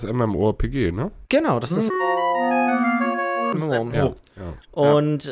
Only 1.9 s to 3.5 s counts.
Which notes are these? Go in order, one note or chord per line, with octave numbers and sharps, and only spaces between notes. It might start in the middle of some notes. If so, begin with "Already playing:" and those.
Already playing: F#4
F3 A#5
B5
B3 A#5
G#5
A#3 F#5
F5
F4 C#5
C#5
A#3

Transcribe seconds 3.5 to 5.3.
das hm, MMO. Ja, ja. Und